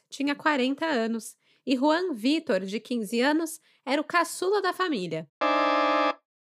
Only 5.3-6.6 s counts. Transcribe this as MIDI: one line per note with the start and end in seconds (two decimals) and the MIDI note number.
5.41 6.10 62
5.41 6.10 63
5.41 6.10 72
5.41 6.10 74
5.41 6.10 76
5.41 6.10 80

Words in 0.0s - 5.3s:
Tinha 40 anos e Juan Vitor, de 15 anos, era o caçula da família.